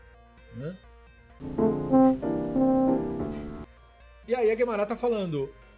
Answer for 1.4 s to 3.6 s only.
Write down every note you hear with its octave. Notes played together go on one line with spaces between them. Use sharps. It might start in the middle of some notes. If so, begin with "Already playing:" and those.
Already playing: F2 D3 G#3
D3 F3 G#3 A3 C4
C3 C4
E3 G3 A#3 D4
C3 C4
E3 G3 A#3 D4
D2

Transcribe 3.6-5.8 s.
E aí a Guemará tá falando: